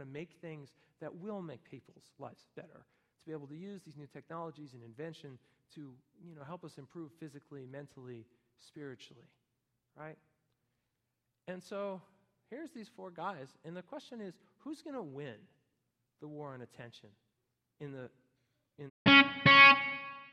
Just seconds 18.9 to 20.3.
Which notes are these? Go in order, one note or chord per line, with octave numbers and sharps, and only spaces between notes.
C#4
C#4